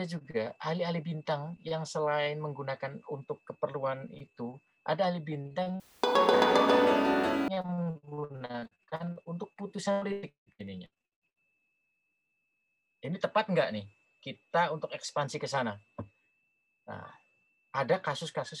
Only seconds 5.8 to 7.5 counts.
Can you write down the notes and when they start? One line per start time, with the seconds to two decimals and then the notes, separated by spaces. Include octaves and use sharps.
6.03 B4
6.15 F#3 A3 C#5
6.29 B4
6.33 G#3 B3
6.42 B4
6.51 A3 C#4 D5
6.69 B3 D4 B4
6.80 D4
6.87 C#4 E4
7.05 D4 F#4
7.23 C#4 E4